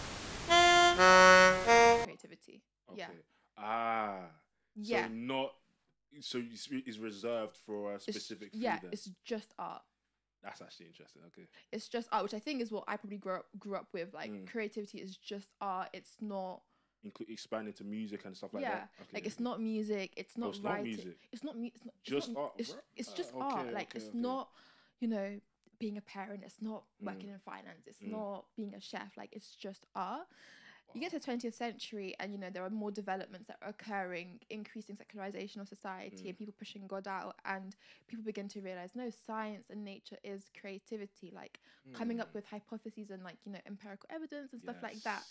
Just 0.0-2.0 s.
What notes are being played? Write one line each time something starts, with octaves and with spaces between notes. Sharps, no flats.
F4
F#3
A#3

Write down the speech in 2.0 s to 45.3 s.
creativity. Okay. Yeah. Ah. Yeah. So not. So it's reserved for a specific. few yeah, it's just art. That's actually interesting. Okay. It's just art, which I think is what I probably grew up grew up with. Like Mm. creativity is just art. It's not Include expand into music and stuff like yeah, that. Okay. like it's not music. It's not it's not writing. music. It's not music. It's not it's Just not, art, It's, it's just okay, art. Like okay, it's not, you know, being a parent. It's not Mm. working in finance. It's not being a chef. Like it's just art. You get to the 20th century, and you know there are more developments that are occurring, increasing secularization of society, Mm. and people pushing God out, and people begin to realize no, science and nature is creativity. Like coming up with hypotheses and like you know empirical evidence and stuff like that Mm.